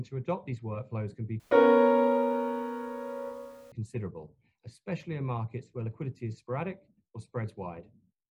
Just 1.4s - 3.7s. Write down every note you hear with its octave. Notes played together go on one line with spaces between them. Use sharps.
B3 C#4 A#4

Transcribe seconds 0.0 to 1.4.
to adopt these workflows can be